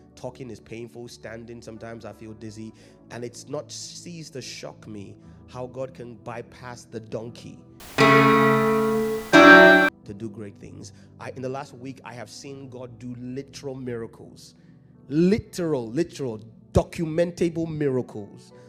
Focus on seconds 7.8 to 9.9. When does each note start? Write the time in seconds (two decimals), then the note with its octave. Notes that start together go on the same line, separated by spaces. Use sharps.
7.98 C#3 A3
9.33 F#3 D4 E4 G5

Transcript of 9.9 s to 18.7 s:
to do great things. I, in the last week, I have seen God do literal miracles. Literal, literal, documentable miracles